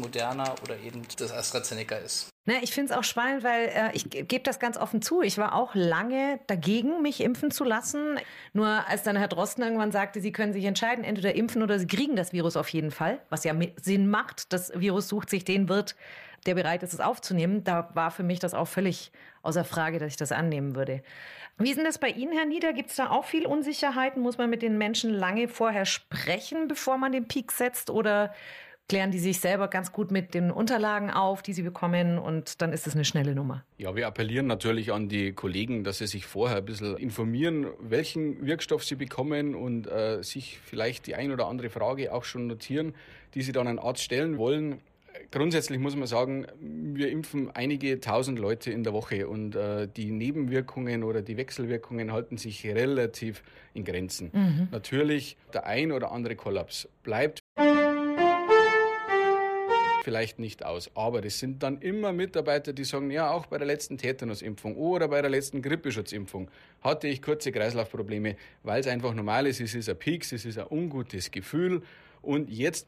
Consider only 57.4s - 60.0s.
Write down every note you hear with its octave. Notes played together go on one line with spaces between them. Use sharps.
D4
F4
A4
G4
A#4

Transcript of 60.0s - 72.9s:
vielleicht nicht aus, aber das sind dann immer Mitarbeiter, die sagen, ja, auch bei der letzten Tetanusimpfung oder bei der letzten Grippeschutzimpfung hatte ich kurze Kreislaufprobleme, weil es einfach normal ist, es ist ein Peaks, es ist ein ungutes Gefühl und jetzt